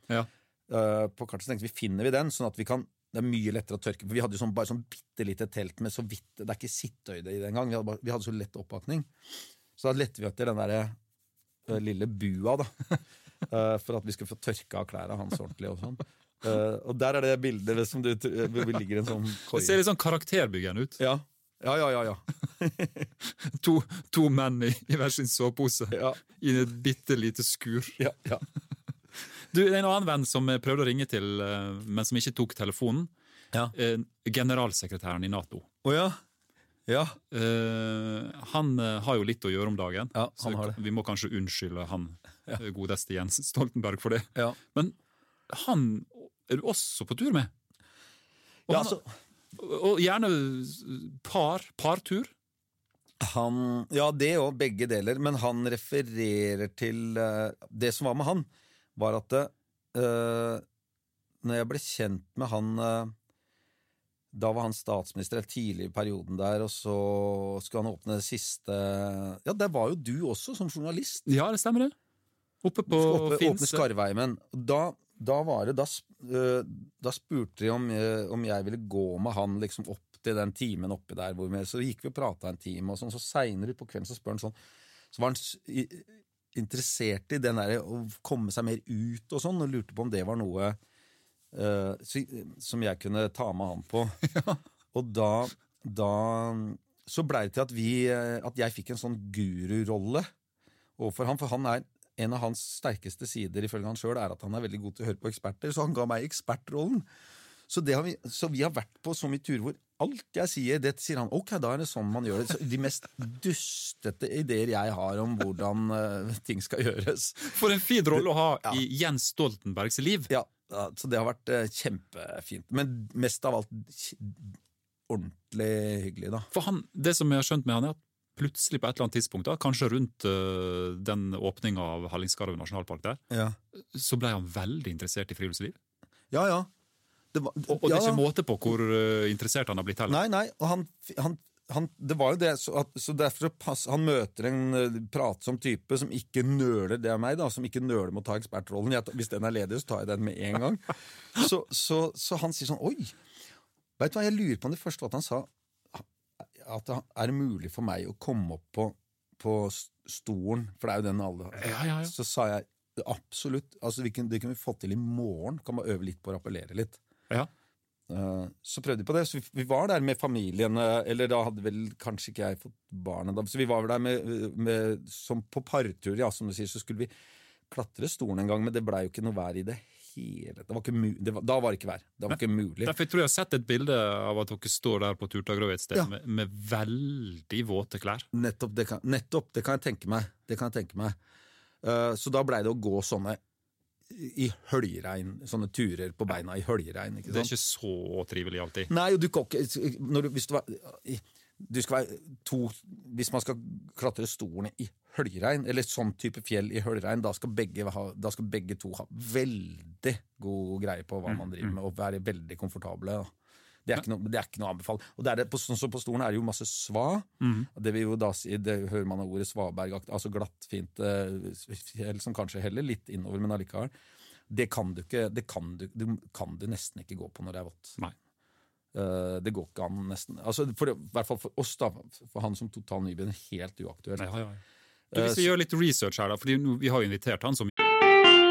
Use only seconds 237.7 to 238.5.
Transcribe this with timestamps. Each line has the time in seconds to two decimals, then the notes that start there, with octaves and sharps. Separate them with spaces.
237.79 A4
238.02 G4
238.24 F4